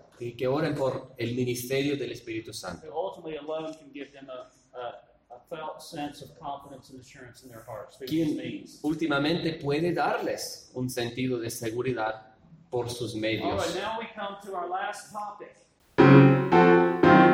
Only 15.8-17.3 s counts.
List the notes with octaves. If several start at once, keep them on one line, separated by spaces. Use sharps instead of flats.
C#3 F#3 C4
F3 C4 F#4 A4
D#3 F#3 C4 F4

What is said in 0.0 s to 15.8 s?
y que oren por el ministerio del Espíritu Santo. Quien últimamente puede darles un sentido de seguridad por sus medios. right, now we come to our last topic,